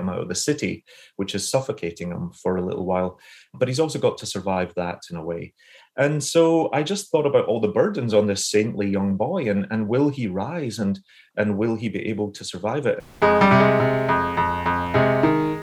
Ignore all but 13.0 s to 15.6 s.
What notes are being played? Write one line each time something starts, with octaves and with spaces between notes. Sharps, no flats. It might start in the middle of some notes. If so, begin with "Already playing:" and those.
F2 G#3
G3
C3
G#3
C3
F2
F2
F2
C3 G#3
D#3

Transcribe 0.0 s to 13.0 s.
him out of the city, which is suffocating him for a little while. But he's also got to survive that in a way. And so I just thought about all the burdens on this saintly young boy and, and will he rise and and will he be able to survive it?